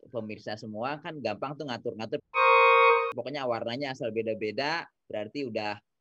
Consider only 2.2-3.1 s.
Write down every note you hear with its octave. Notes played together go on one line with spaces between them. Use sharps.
A#4 C5 C#6 D#6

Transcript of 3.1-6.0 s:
Pokoknya warnanya asal beda-beda berarti udah